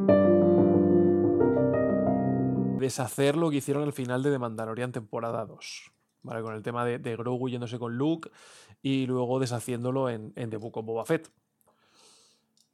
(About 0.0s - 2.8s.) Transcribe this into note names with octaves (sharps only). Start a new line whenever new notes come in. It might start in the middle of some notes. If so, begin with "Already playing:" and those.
Already playing: G3
G2 D5
F3
F3
G2
G2
F3
F3
G2
C2 A#4
C3 D5
C2 D#5
G3 D#5
C2 F5
C3
C2
G3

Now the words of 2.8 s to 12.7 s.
deshacer lo que hicieron al final de The Mandalorian temporada 2. ¿vale? Con el tema de, de Grogu yéndose con Luke y luego deshaciéndolo en, en The Book of Boba Fett.